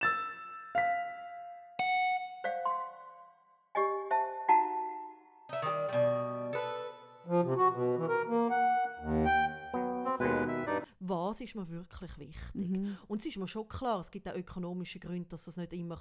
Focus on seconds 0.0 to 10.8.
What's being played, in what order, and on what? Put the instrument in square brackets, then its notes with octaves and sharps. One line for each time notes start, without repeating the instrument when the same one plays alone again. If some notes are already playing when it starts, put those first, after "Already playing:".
[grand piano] E6 A6 E7
F5 B6
[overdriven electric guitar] F#5
[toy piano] C5 D5 F5
C6
G4 D5 D#5 G#5
C5 E5 A5
D#4 F#4 F#5 A5 A#5
[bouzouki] D#4 E4
D#3 G3
B2 G3
A4 B4
[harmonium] F3
C3
F#4
B2
E3
A#4
A#3
F#5
D#2
G5
[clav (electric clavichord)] F#3 B3
[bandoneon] C4
[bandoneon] D#2 G#3 B4 [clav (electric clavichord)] B2 D#3
[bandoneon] E5
G2 D#4 D5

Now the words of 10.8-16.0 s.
Was ist mir wirklich wichtig? Mhm. Und es ist mir schon klar, es gibt auch ökonomische Gründe, dass du es nicht immer